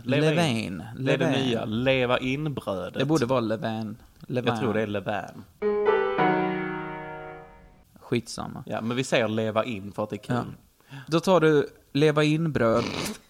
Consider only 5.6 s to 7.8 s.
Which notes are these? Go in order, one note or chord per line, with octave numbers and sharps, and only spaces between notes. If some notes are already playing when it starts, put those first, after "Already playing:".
G#3
G4 A4 B4
D#3 F#3 A#4 F#5 B5